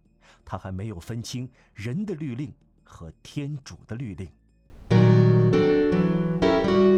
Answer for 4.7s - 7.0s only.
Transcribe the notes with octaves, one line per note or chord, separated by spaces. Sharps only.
A#2 D#3 F#3 G3 A#4
C4 D4 F#4 A4
E3 F#3
C#4 E4 G4 A4 A#4
G3 F#4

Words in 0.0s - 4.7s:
他还没有分清人的律令和天主的律令，